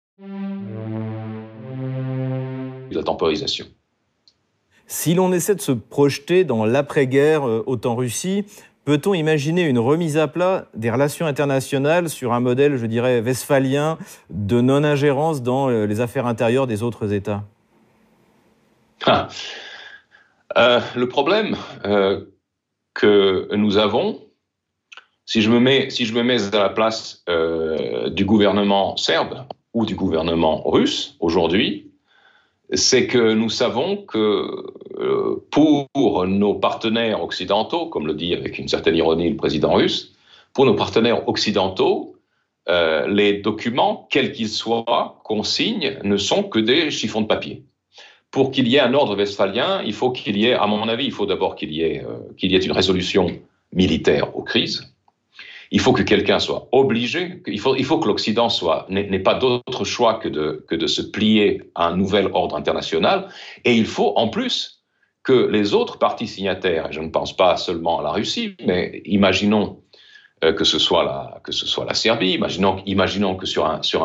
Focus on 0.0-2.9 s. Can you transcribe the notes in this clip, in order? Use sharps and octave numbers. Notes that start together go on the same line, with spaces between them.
G3
A2
C3